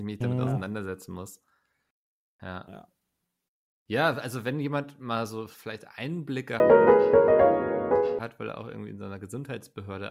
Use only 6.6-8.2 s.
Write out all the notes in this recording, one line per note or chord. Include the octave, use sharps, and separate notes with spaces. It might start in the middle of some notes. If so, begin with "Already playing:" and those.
Already playing: G#4 B4 D#5
A#4 C#5
G#4 B4
A#4 C#5
D#5
C#5 F5
G#4 B4